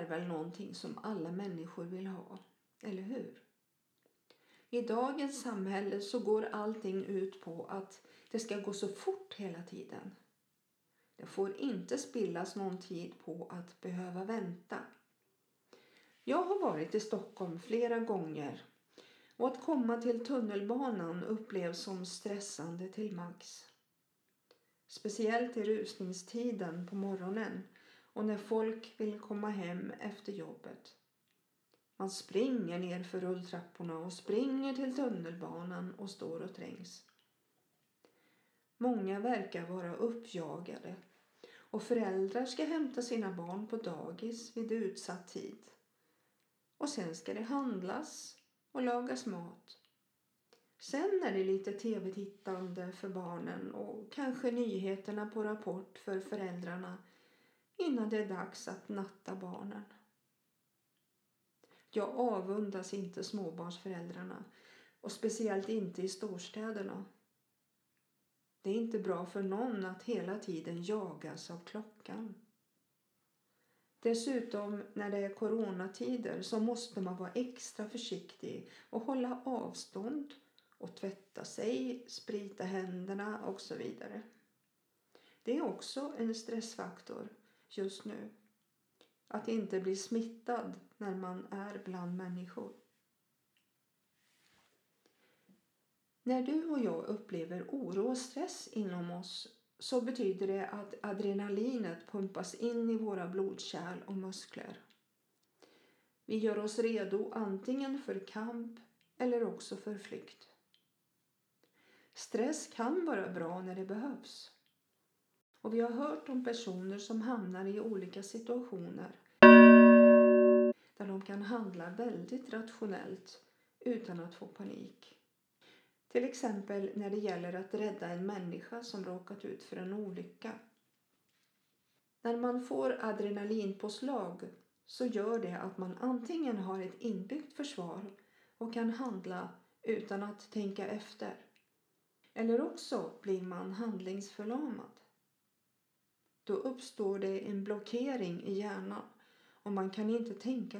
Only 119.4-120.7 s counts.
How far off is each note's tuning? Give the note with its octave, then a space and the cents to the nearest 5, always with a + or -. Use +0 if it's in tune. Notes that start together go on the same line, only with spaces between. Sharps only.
A#3 +10 F#4 +0 D5 +0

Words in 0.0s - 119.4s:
väl någonting som alla människor vill ha, eller hur? I dagens samhälle så går allting ut på att det ska gå så fort hela tiden. Det får inte spillas någon tid på att behöva vänta. Jag har varit i Stockholm flera gånger och att komma till tunnelbanan upplevs som stressande till max. Speciellt i rusningstiden på morgonen och när folk vill komma hem efter jobbet. Man springer ner för rulltrapporna och springer till tunnelbanan och står och trängs. Många verkar vara uppjagade och föräldrar ska hämta sina barn på dagis vid utsatt tid. Och sen ska det handlas och lagas mat. Sen är det lite tv-tittande för barnen och kanske nyheterna på Rapport för föräldrarna innan det är dags att natta barnen. Jag avundas inte småbarnsföräldrarna och speciellt inte i storstäderna. Det är inte bra för någon att hela tiden jagas av klockan. Dessutom när det är coronatider så måste man vara extra försiktig och hålla avstånd och tvätta sig, sprita händerna och så vidare. Det är också en stressfaktor just nu. Att inte bli smittad när man är bland människor. När du och jag upplever oro och stress inom oss så betyder det att adrenalinet pumpas in i våra blodkärl och muskler. Vi gör oss redo antingen för kamp eller också för flykt. Stress kan vara bra när det behövs. Och vi har hört om personer som hamnar i olika situationer